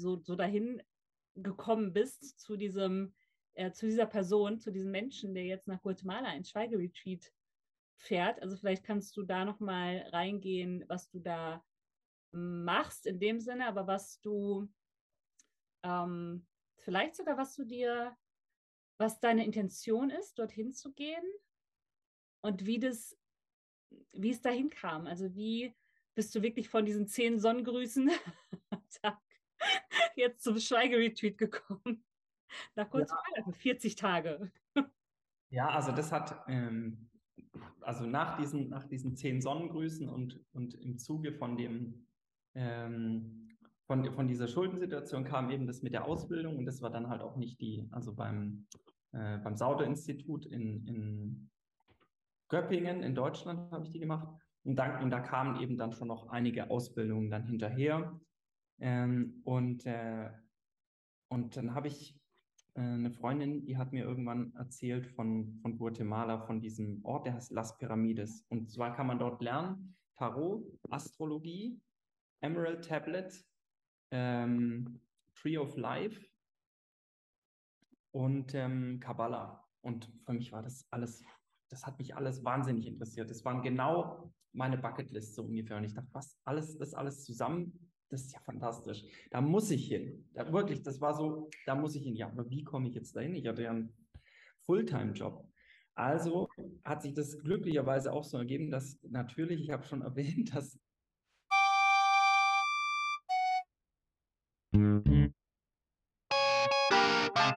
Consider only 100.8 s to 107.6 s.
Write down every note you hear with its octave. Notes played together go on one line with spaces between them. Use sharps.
G5 D6
F#5
G#2
C#2 D3
B2 C#5 G#5
G#5
A#3 D4 G4 A#4 B5
C3 G#3 F5 A5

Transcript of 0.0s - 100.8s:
so, so dahin gekommen bist zu diesem, äh, zu dieser Person, zu diesem Menschen, der jetzt nach Guatemala ins Schweigeretreat fährt. Also vielleicht kannst du da nochmal reingehen, was du da machst in dem Sinne, aber was du ähm, vielleicht sogar, was du dir, was deine Intention ist, dorthin zu gehen und wie das, wie es dahin kam. Also wie bist du wirklich von diesen zehn Sonnengrüßen Tag jetzt zum Schweigeretreat gekommen? Nach kurz ja. 40 Tage. Ja, also das hat, ähm, also nach diesen, nach diesen zehn Sonnengrüßen und, und im Zuge von dem ähm, von, von dieser Schuldensituation kam eben das mit der Ausbildung und das war dann halt auch nicht die, also beim, äh, beim Sauter-Institut in, in Göppingen in Deutschland habe ich die gemacht und, dann, und da kamen eben dann schon noch einige Ausbildungen dann hinterher ähm, und, äh, und dann habe ich äh, eine Freundin, die hat mir irgendwann erzählt von, von Guatemala, von diesem Ort, der heißt Las Piramides und zwar kann man dort lernen Tarot, Astrologie, Emerald Tablet, ähm, Tree of Life und ähm, Kabbalah. Und für mich war das alles, das hat mich alles wahnsinnig interessiert. Das waren genau meine Bucketlist so ungefähr. Und ich dachte, was, alles, das alles zusammen, das ist ja fantastisch. Da muss ich hin. Da, wirklich, das war so, da muss ich hin. Ja, aber wie komme ich jetzt dahin? Ich hatte ja einen Fulltime-Job. Also hat sich das glücklicherweise auch so ergeben, dass natürlich, ich habe schon erwähnt, dass es